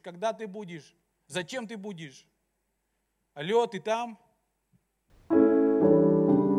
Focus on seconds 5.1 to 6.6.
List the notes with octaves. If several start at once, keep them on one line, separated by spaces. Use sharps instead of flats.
A3 C#4 E4
E3 G3 D4 A4 C#5
C#3 G3 D4